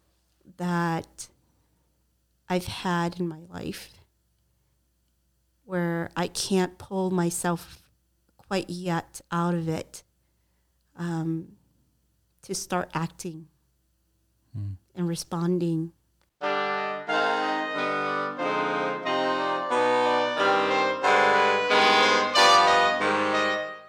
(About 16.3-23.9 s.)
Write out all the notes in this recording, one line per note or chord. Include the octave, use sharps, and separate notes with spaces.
D3 G3 D4
D#5
D#3 G#3 C4 D#4 F5
D#5
D3 G3 B3
D5
D3 F3 G#3 C4 D#4 C5
C5
C3 F3 C4 D#4 D#5
D5
B2 B3 D#4
D5
G2 D#3 G3 C4
C5
G2 D3 G#3 C5
B4
G2 D#3 G#3 B3
C5
G2 F3 B3 D5
D#5
G#2 D#3 G3
D#5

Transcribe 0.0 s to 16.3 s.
that I've had in my life where I can't pull myself quite yet out of it um, to start acting and responding